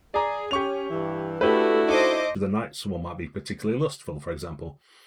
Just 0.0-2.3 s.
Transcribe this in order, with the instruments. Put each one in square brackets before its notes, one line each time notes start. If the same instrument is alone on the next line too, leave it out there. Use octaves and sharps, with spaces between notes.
[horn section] G#4 [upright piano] D5 A#5
[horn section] C#4 [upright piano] G4 C#6 F7
[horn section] G2 E3
[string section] A3 [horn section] D4 E4 F#4 [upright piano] G4 B4
[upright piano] D#4 A4 [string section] C5 D#5 D6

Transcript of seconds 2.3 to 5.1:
of the knights. Someone might be particularly lustful, for example,